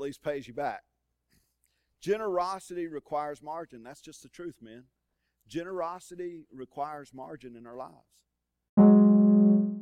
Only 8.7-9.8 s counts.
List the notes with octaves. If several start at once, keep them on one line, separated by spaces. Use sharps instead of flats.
F#3 G#3